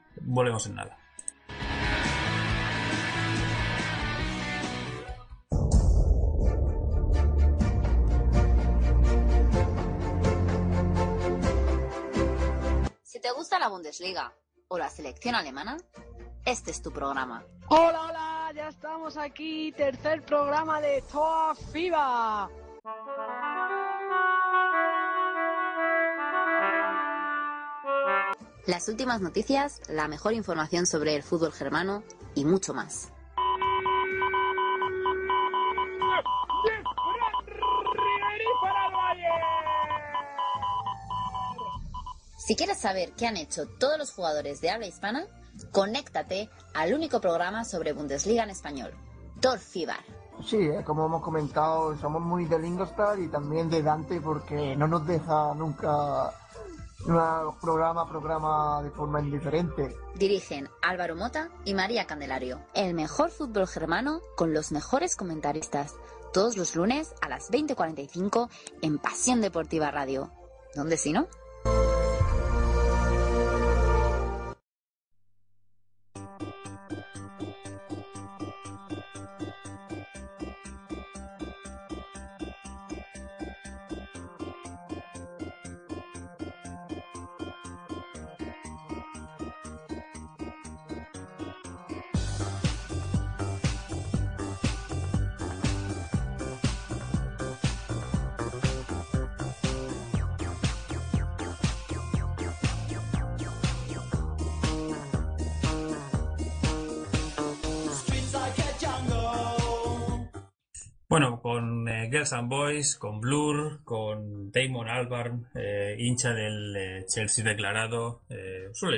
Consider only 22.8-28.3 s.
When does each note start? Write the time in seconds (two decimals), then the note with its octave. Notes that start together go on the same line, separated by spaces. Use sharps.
22.86 A3
23.07 C#4
23.17 A3
23.27 B3
23.41 D4
23.55 F#4
23.68 G4
24.10 F#4
24.52 F#4
24.72 E4
24.93 F#4
25.15 F#4
25.35 E4
25.56 F#4
25.76 E4
26.18 D4
26.32 F#4
26.46 E4
26.60 G3
26.72 E4
26.81 D4
27.85 C#4
28.06 G3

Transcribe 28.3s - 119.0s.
Las últimas noticias, la mejor información sobre el fútbol germano y mucho más. Si quieres saber qué han hecho todos los jugadores de habla hispana, conéctate al único programa sobre Bundesliga en español, Tor Fibar. Sí, eh, como hemos comentado, somos muy de Lingostar y también de Dante porque no nos deja nunca un programa programa de forma indiferente. Dirigen Álvaro Mota y María Candelario. El mejor fútbol germano con los mejores comentaristas. Todos los lunes a las 20.45 en Pasión Deportiva Radio. ¿Dónde si no? And Boys, con Blur, con Damon Albarn, eh, hincha del eh, Chelsea declarado, eh, suele